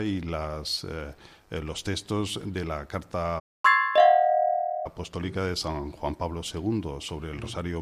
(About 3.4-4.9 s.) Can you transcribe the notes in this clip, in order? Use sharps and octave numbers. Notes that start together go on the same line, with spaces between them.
C6 C#6 E6 G#6 A6 C7
D#5 F5 F#5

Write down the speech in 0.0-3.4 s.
y las, los textos de la carta